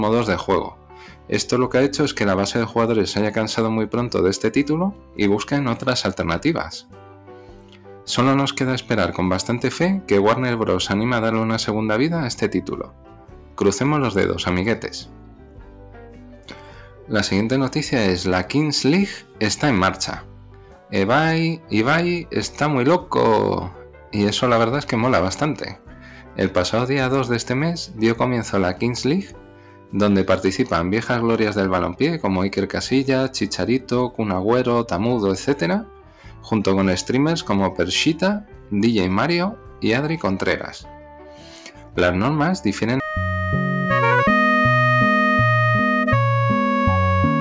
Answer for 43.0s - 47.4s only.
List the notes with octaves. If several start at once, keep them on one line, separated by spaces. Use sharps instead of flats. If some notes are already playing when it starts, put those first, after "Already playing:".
Already playing: D#5
F#2
C#3 F#3
B2 C#5
A#4
B4
C#5
G#3 B3 D#5
B2
G#3 B3
A#2
G#3 B3
D#5
A#2 C#5
G#3 B3
F#2
D#3 A#3 C#4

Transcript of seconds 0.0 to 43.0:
modos de juego. Esto lo que ha hecho es que la base de jugadores se haya cansado muy pronto de este título y busquen otras alternativas. Solo nos queda esperar con bastante fe que Warner Bros. anime a darle una segunda vida a este título. Crucemos los dedos, amiguetes. La siguiente noticia es la Kings League está en marcha. Ibai, Ibai está muy loco. Y eso la verdad es que mola bastante. El pasado día 2 de este mes dio comienzo la Kings League, donde participan viejas glorias del balompié como Iker Casillas, Chicharito, Kun Agüero, Tamudo, etc., junto con streamers como Pershita, DJ Mario y Adri Contreras. Las normas difieren